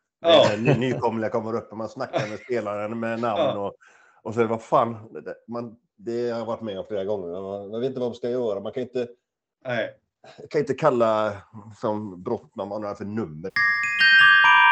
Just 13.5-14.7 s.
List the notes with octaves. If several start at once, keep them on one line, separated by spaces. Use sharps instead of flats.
D6 G#6 A#6 C7
D#7
G6 A#6 D#7 F7 G7
D6 G#6 A6 F7
A#5 B5 D6 D7